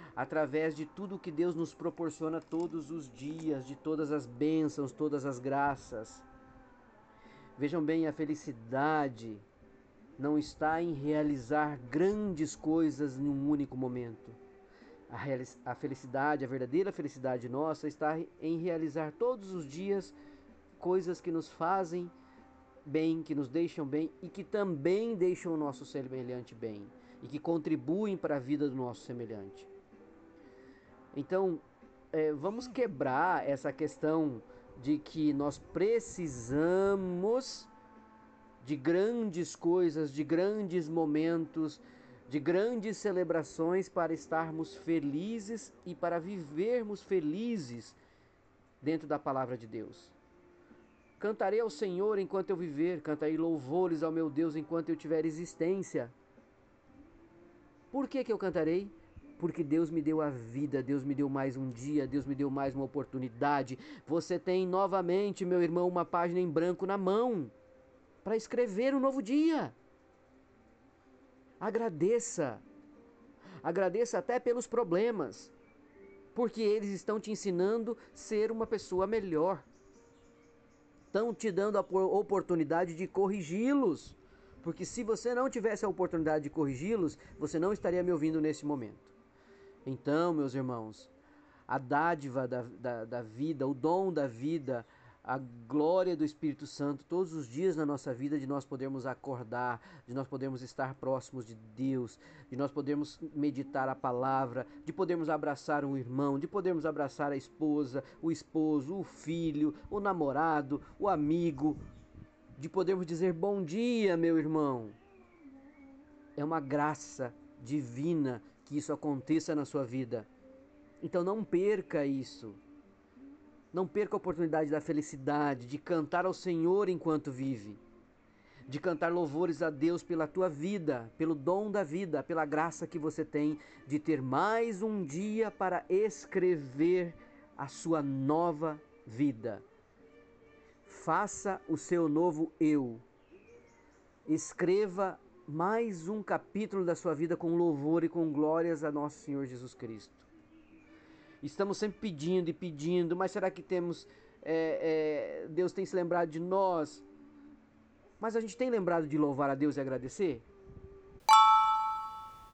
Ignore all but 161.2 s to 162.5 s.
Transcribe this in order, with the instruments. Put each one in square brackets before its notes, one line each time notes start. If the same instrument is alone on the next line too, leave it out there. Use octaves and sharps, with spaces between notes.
[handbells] A5 C#6 E6